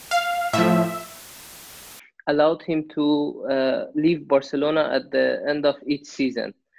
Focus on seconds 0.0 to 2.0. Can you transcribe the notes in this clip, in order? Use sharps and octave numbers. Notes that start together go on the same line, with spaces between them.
F5
A2 F3 E5